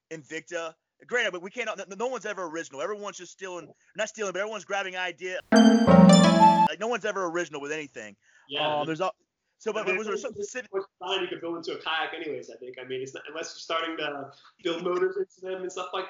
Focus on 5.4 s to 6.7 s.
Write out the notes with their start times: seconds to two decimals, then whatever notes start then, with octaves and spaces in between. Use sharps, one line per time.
5.52 A3 A#3 C4 G6
5.87 F2 F3 G3 A3 C4 A#4
6.09 D5 A6
6.24 E4 G#5
6.40 A5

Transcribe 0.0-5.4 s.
Invicta? Granted, but we can't. No, no one's ever original. Everyone's just stealing, not stealing, but everyone's grabbing idea.